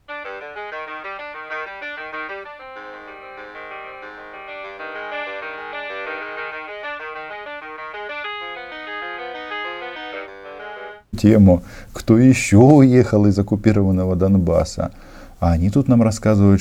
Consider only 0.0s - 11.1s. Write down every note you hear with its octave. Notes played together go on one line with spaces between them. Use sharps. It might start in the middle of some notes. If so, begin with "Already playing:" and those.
D4
G2
D3
G#3
D#3
D#3
G3
D4
D#3
D#3
G3
D4
D#3
D#3
G3
D4
C4
G#2
D#3
G3
C4
G#2
D#3
G3
C4
G#2
D#3
G3
D4
G2
D#3
G#3
D4
G2
D#3
G#3
D4
G2
D#3
G#3
D#3
D#3
G#3
D4
D#3
D#3
G#3
D4
D#3
D#3
G#3
D4
G#4
F3
B3
D#4
G#4
F3
B3
D#4
G#4
F3
B3
D#4
G2
G2
D3
G#3
G2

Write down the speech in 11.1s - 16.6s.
тему. Кто еще уехал из оккупированного Донбасса? А они тут нам рассказывают,